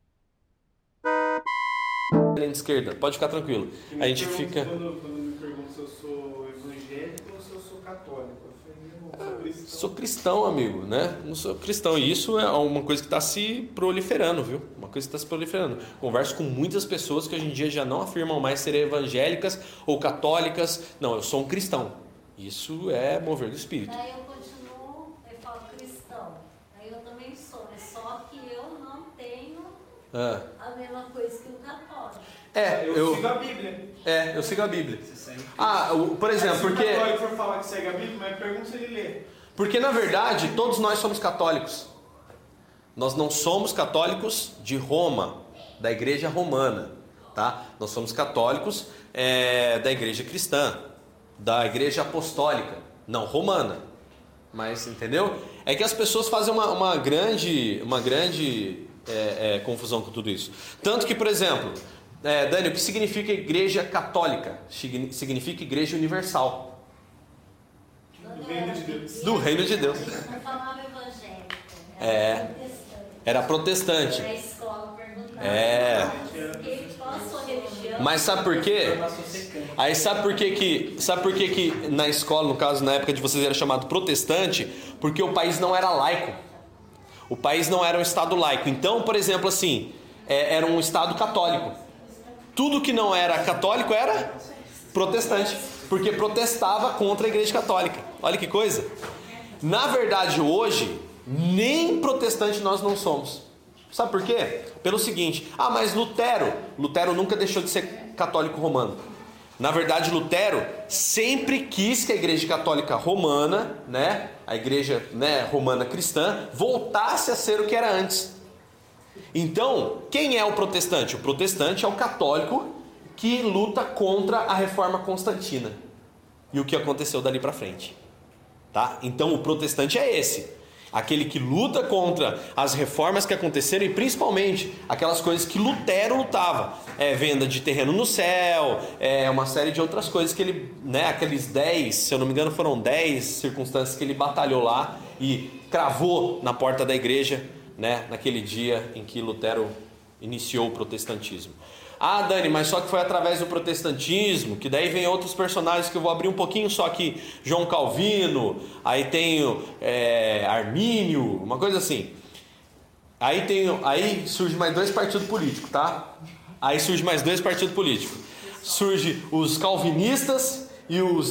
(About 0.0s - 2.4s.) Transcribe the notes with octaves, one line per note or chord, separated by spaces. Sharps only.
D#4 B4
B5 C6
E3 A3 D4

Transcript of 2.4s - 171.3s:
nem de esquerda, pode ficar tranquilo. A gente fica... Quando, quando me perguntam se eu sou evangélico ou se eu sou católico, Sou cristão, amigo, né? Não sou cristão. E isso é uma coisa que está se proliferando, viu? Uma coisa que está se proliferando. Converso com muitas pessoas que hoje em dia já não afirmam mais ser evangélicas ou católicas. Não, eu sou um cristão. Isso é mover do espírito. Aí eu continuo, eu falo cristão. Aí eu também sou, mas só que eu não tenho ah. a mesma coisa que o católico. É, eu, eu sigo a Bíblia. É, eu sigo a Bíblia. Ah, por exemplo, porque. Se o católico for falar que segue a Bíblia, mas pergunta se ele lê. Porque na verdade todos nós somos católicos. Nós não somos católicos de Roma, da igreja romana, tá? Nós somos católicos é, da igreja cristã, da igreja apostólica, não romana. Mas entendeu? É que as pessoas fazem uma, uma grande, uma grande é, é, confusão com tudo isso. Tanto que, por exemplo, é, Dani, o que significa igreja católica? Significa igreja universal. Do reino de Deus. Do reino de Deus. Não falava evangelho É. Era protestante. Na escola perguntava. É. Mas sabe por quê? Aí sabe por que que, sabe por que que na escola, no caso, na época de vocês era chamado protestante? Porque o país não era laico. O país não era um estado laico. Então, por exemplo, assim, é, era um estado católico. Tudo que não era católico era protestante, porque protestava contra a igreja católica. Olha que coisa. Na verdade, hoje, nem protestante nós não somos. Sabe por quê? Pelo seguinte: ah, mas Lutero, Lutero nunca deixou de ser católico romano. Na verdade, Lutero sempre quis que a Igreja Católica Romana, né, a Igreja né, Romana Cristã, voltasse a ser o que era antes. Então, quem é o protestante? O protestante é o católico que luta contra a reforma constantina e o que aconteceu dali para frente. Tá? Então, o protestante é esse aquele que luta contra as reformas que aconteceram e principalmente aquelas coisas que Lutero lutava, é venda de terreno no céu, é uma série de outras coisas que ele, né, aqueles 10, se eu não me engano, foram 10 circunstâncias que ele batalhou lá e cravou na porta da igreja, né, naquele dia em que Lutero iniciou o protestantismo. Ah, Dani, mas só que foi através do protestantismo, que daí vem outros personagens que eu vou abrir um pouquinho só aqui. João Calvino, aí tenho é, Armínio, uma coisa assim. Aí tem, aí surge mais dois partidos políticos, tá? Aí surge mais dois partidos políticos. Surge os calvinistas e os